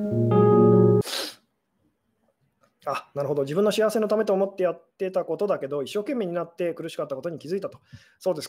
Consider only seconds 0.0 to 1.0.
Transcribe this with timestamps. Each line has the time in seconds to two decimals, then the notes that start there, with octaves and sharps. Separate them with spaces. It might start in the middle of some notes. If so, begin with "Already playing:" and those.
Already playing: G#3
0.11 A#2
0.31 F#3 G#4
0.52 A#2
0.72 F#3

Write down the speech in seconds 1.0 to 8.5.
あ、なるほど。自分の幸せのためと思ってやってたことだけど、一生懸命になって苦しかったことに気づいたと。そうです。